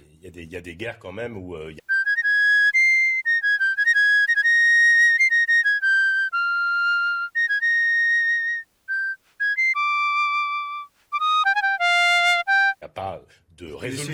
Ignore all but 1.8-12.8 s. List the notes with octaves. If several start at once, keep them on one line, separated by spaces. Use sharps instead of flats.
G6
G#6
A#6
G#6
C7
A#6
G#6
G6
G#6
A#6
G#6
A#6
G#6
A#6
C7
A#6
A#6
G#6
G6
F6
A#6
G#6
A#6
G6
G#6
C7
D6
D6
D#6
G5
G#5
G5
F5
G5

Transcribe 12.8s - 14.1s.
a pas de C'est résolution.